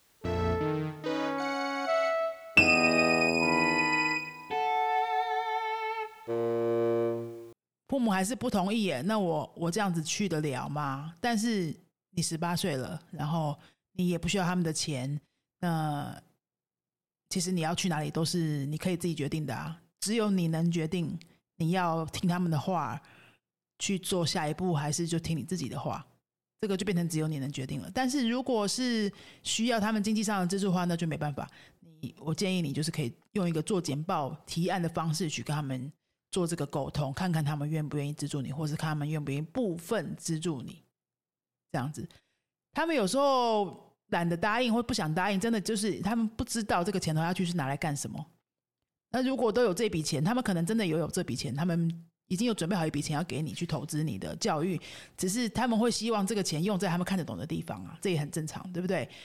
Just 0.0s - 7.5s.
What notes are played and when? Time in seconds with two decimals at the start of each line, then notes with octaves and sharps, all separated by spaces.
0.24 A#1 F2 A4 E5
0.60 D#3
1.04 C#4 D#4 B4
1.38 F#5 C#7
1.88 E5
2.57 E2 B3 G4 D#5 D#7 E7
3.41 D#3 A5 B5
4.51 A4 F#5
6.29 A#2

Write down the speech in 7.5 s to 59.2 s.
父母还是不同意耶，那我我这样子去得了吗？但是你十八岁了，然后你也不需要他们的钱，那其实你要去哪里都是你可以自己决定的啊，只有你能决定你要听他们的话去做下一步，还是就听你自己的话。这个就变成只有你能决定了。但是如果是需要他们经济上的资助的话，那就没办法。你我建议你就是可以用一个做简报提案的方式去跟他们做这个沟通，看看他们愿不愿意资助你，或是看他们愿不愿意部分资助你。这样子，他们有时候懒得答应或不想答应，真的就是他们不知道这个钱投下去是拿来干什么。那如果都有这笔钱，他们可能真的有有这笔钱，他们。已经有准备好一笔钱要给你去投资你的教育，只是他们会希望这个钱用在他们看得懂的地方啊，这也很正常，对不对？